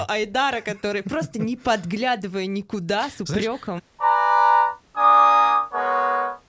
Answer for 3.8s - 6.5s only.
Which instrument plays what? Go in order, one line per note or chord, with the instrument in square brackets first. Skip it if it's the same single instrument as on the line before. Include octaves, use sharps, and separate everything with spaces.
[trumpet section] B4 D5 G#5 A#5
A#3 D4 D5 G#5 D#6
G#3 B3 A#4 C#5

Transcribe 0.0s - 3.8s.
Айдара, который просто не подглядывая никуда с упреком.